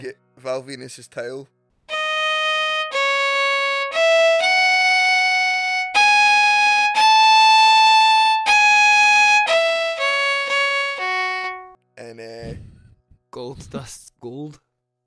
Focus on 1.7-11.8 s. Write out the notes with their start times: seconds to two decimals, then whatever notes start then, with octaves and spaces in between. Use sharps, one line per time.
1.90 D#5
2.91 C#5
3.92 E5
4.42 F#5
5.94 G#5
6.95 A5
8.46 G#5
9.48 E5
9.99 C#5
10.49 C#5
10.99 F#4